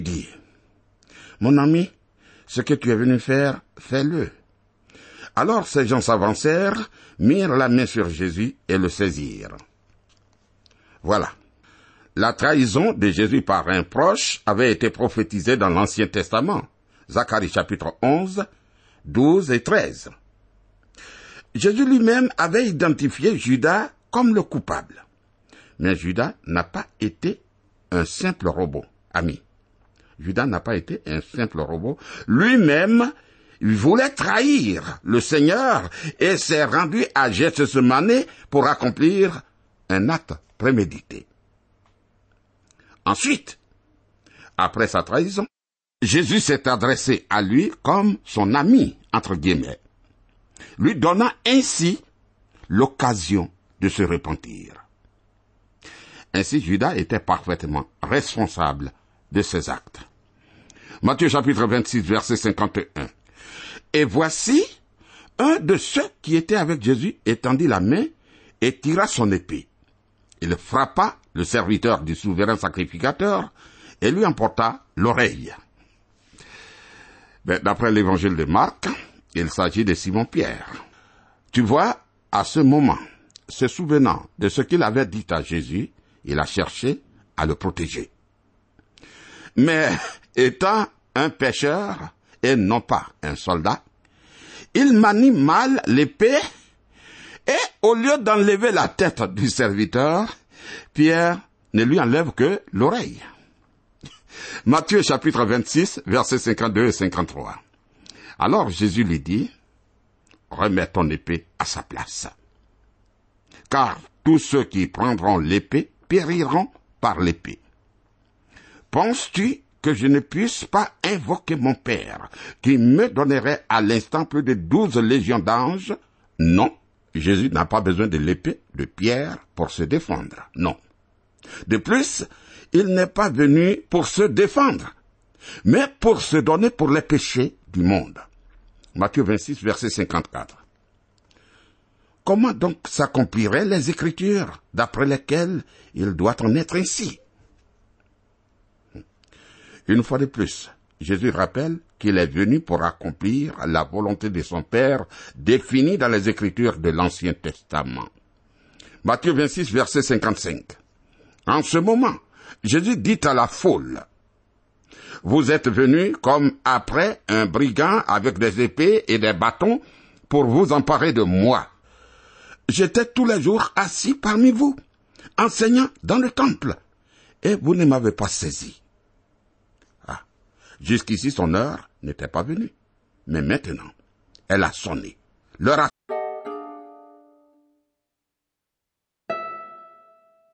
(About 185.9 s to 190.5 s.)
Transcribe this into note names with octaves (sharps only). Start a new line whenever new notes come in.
G4 A4 D#5 F#5
D4 G#4 F5
E5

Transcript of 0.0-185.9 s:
dit, Mon ami, ce que tu es venu faire, fais-le. Alors ces gens s'avancèrent, mirent la main sur Jésus et le saisirent. Voilà. La trahison de Jésus par un proche avait été prophétisée dans l'Ancien Testament. Zacharie chapitre 11, 12 et 13. Jésus lui-même avait identifié Judas comme le coupable. Mais Judas n'a pas été un simple robot, ami. Judas n'a pas été un simple robot. Lui-même, il voulait trahir le Seigneur et s'est rendu à Gethsemane pour accomplir un acte prémédité. Ensuite, après sa trahison, Jésus s'est adressé à lui comme son ami, entre guillemets, lui donnant ainsi l'occasion de se repentir. Ainsi Judas était parfaitement responsable de ses actes. Matthieu chapitre 26 verset 51. Et voici, un de ceux qui étaient avec Jésus étendit la main et tira son épée. Il frappa le serviteur du souverain sacrificateur, et lui emporta l'oreille. Ben, d'après l'évangile de Marc, il s'agit de Simon-Pierre. Tu vois, à ce moment, se souvenant de ce qu'il avait dit à Jésus, il a cherché à le protéger. Mais étant un pêcheur et non pas un soldat, il manie mal l'épée et au lieu d'enlever la tête du serviteur, Pierre ne lui enlève que l'oreille. Matthieu chapitre 26, versets 52 et 53. Alors Jésus lui dit, remets ton épée à sa place. car tous ceux qui prendront l'épée périront par l'épée. Penses-tu que je ne puisse pas invoquer mon Père, qui me donnerait à l'instant plus de douze légions d'anges? Non, Jésus n'a pas besoin de l'épée de Pierre pour se défendre. Non. De plus, il n'est pas venu pour se défendre, mais pour se donner pour les péchés du monde. Matthieu 26, verset 54. Comment donc s'accompliraient les Écritures d'après lesquelles il doit en être ainsi? Une fois de plus, Jésus rappelle qu'il est venu pour accomplir la volonté de son Père définie dans les Écritures de l'Ancien Testament. Matthieu 26, verset 55. En ce moment, Jésus dit à la foule, Vous êtes venus comme après un brigand avec des épées et des bâtons pour vous emparer de moi j'étais tous les jours assis parmi vous, enseignant dans le temple, et vous ne m'avez pas saisi. Jusqu'ici son heure n'était pas venue, mais maintenant, elle a sonné. L'heure a